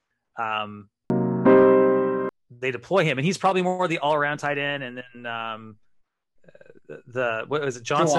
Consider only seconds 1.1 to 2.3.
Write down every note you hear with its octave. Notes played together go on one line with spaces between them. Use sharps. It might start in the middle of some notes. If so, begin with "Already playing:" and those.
Already playing: C3 F#3 A#3 D#4
G3 C4 D#4 G4 C5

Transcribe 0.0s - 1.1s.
um,